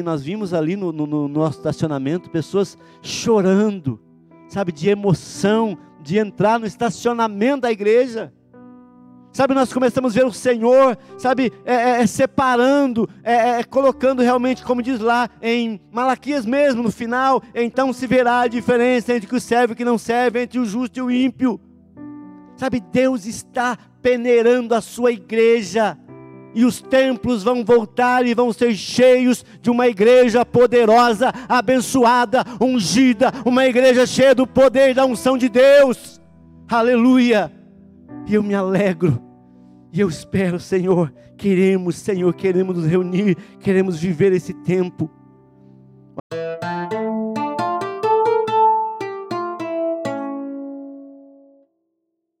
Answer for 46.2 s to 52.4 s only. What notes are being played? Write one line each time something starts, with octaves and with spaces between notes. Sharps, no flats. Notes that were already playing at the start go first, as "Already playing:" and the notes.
E3
F3
A3
D4
F4
G4
A4
A#4
A4
G4
F4
E4
C#4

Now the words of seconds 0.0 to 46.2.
nós vimos ali no, no, no nosso estacionamento pessoas chorando, sabe, de emoção, de entrar no estacionamento da igreja. Sabe, nós começamos a ver o Senhor, sabe, é, é, é separando, é, é, é, colocando realmente, como diz lá em Malaquias mesmo, no final, então se verá a diferença entre o que serve e o que não serve, entre o justo e o ímpio. Sabe, Deus está peneirando a sua igreja, e os templos vão voltar e vão ser cheios de uma igreja poderosa, abençoada, ungida, uma igreja cheia do poder e da unção de Deus. Aleluia! E eu me alegro e eu espero, Senhor, queremos, Senhor, queremos nos reunir, queremos viver esse tempo. O